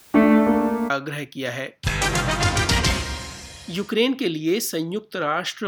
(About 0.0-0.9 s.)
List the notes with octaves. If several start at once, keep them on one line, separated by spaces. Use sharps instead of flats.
A3 D4
A#3